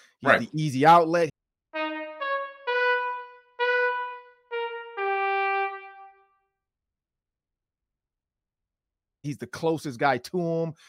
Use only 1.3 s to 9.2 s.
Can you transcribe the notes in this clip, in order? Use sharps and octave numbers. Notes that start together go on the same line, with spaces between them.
D#4
C#5
B4
B4
A#4
G4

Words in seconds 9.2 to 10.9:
He's the closest guy to him.